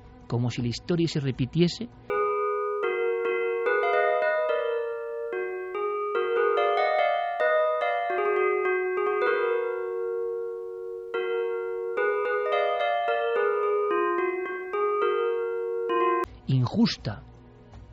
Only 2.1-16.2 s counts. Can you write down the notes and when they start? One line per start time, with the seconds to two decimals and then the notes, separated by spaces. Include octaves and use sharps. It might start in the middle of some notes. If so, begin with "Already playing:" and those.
Already playing: G#4 B4
2.83 F#4 A#4
3.25 F#4 A#4
3.66 G#4 B4
3.83 F5
3.93 B4 D#5
4.22 B4 D#5
4.49 A#4 D5
5.33 F#4
5.75 G#4
6.15 F#4 A#4
6.36 G#4 B4
6.57 D5 F5
6.77 D#5 F#5
6.99 D5 F5
7.40 B4 D#5
7.81 D5 F5
8.10 F#4
8.18 G#4
8.25 F#4
8.36 F#4
8.65 F#4
8.97 G#4
9.07 F#4
9.22 B4
9.26 F#4 A#4
11.14 F#4 A#4
11.97 G#4 B4
12.25 G#4 B4
12.46 D#5
12.52 D5 F5
12.80 D5 F5
13.08 A#4 D5
13.36 G#4 B4
13.63 G#4
13.91 F4
14.18 F#4
14.46 F#4
14.73 G#4
15.02 F#4 A#4
15.89 F4
16.00 F#4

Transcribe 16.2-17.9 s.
injusta